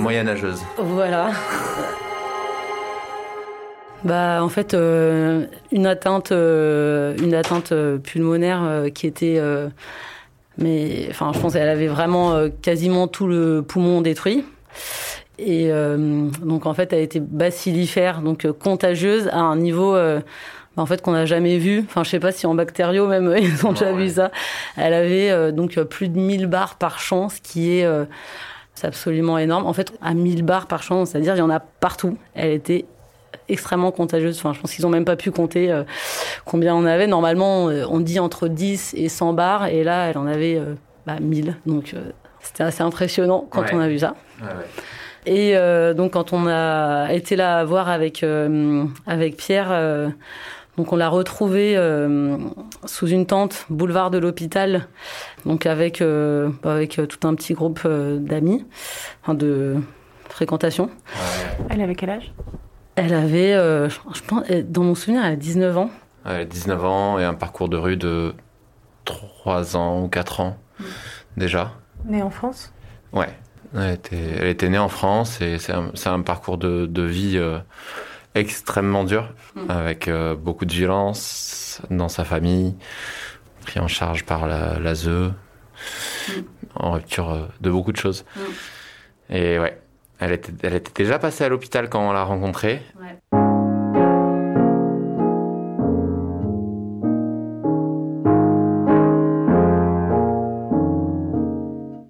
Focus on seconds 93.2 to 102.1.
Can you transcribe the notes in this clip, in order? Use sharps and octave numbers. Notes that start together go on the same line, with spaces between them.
G#2 G#3 C#4 F4 G#4
F3 C#4 G#4
C#3 F3 A#3
F3 A#3 D#4 G#4
F2 C#3 A#3
G#2 G#3 F4
A#2 A#3 D#4
D#3 C#4 G#4
G#2 D#3 G#3 F4
D#3 G#3 C#4
F2 F3 G#3
A#2 A#3 F4 G#4
F2 D#3 C#4 F4
C#3 A#3 D#4 G#4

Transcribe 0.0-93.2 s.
Moyenâgeuse. Voilà. Bah, en fait, euh, une atteinte, euh, une atteinte euh, pulmonaire euh, qui était, mais, enfin, je pense qu'elle avait vraiment quasiment tout le poumon détruit. Et donc, en fait, elle était bacillifère, donc contagieuse à un niveau, bah, en fait, qu'on n'a jamais vu. Enfin, je sais pas si en bactériaux même ils ont déjà vu ça. Elle avait donc plus de 1000 bars par champ, ce qui est c'est absolument énorme. En fait, à 1000 bars par champ, c'est-à-dire il y en a partout. Elle était extrêmement contagieuse. Enfin, je pense qu'ils ont même pas pu compter euh, combien on avait. Normalement, euh, on dit entre 10 et 100 bars, et là, elle en avait euh, bah, 1000. Donc, euh, c'était assez impressionnant quand Ouais. on a vu ça. Et donc, quand on a été là voir avec, avec Pierre, donc on l'a retrouvé euh, sous une tente, boulevard de l'hôpital, donc avec, euh, avec euh, tout un petit groupe euh, d'amis, enfin de fréquentation. Elle avait quel âge? Elle avait, euh, je pense, dans mon souvenir, elle a 19 ans. Elle a 19 ans et un parcours de rue de 3 ans ou 4 ans déjà. Née en France? Ouais. Elle était, elle était née en France et c'est un, parcours de, de vie euh, extrêmement dur, avec euh, beaucoup de violence dans sa famille, pris en charge par la, l'ASE, en rupture euh, de beaucoup de choses. Et ouais, elle était, elle était déjà passée à l'hôpital quand on l'a rencontrée, Ouais.